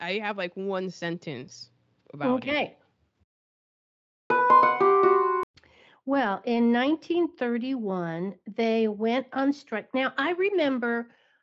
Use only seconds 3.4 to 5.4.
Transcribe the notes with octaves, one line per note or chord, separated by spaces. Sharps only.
B4
C6
F#5
G4
F#4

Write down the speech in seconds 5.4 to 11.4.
Well, in 1931, they went on strike. Now, I remember